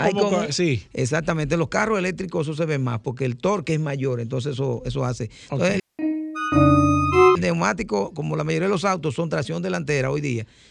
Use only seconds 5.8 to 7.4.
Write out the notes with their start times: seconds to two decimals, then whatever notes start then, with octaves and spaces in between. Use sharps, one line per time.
5.99 D#4
6.35 D#6 F#6
6.52 F2 C#3 D4 D#4 D#6
7.12 F#4 C6 D#6 E6